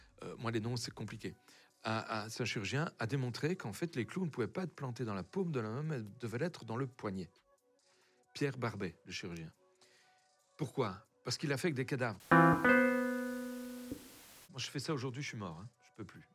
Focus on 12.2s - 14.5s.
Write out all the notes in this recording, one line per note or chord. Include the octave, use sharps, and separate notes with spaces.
E3 C4 F4
B3 C5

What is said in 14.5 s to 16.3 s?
Moi je fais ça aujourd'hui, je suis mort, hein, je peux plus.